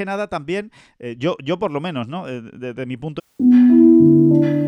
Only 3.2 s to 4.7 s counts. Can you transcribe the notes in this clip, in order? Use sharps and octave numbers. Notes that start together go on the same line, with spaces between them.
B3
E4
D3
D4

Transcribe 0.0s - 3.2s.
nada también eh, yo yo por lo menos, ¿no? Eh, Desde mi punto